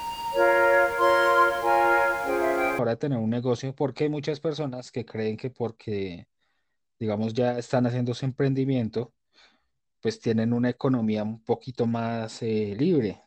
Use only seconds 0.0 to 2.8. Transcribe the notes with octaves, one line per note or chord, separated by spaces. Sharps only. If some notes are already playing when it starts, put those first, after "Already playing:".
Already playing: A#5
F4 A#4 C#5
F4 A#4 C#5 C6
F4 A#4 C#5 G#5
C#4 F4 G#4 C5 G5
E5
G5